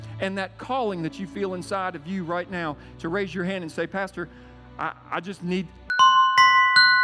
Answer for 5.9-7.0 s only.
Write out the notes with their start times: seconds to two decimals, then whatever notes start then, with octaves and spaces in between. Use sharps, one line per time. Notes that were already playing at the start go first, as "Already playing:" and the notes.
Already playing: F#6
5.99 C6
6.38 C6 B6
6.76 F#6